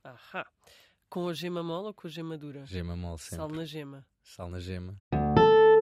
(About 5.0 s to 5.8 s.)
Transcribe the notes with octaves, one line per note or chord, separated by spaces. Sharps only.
D2
A4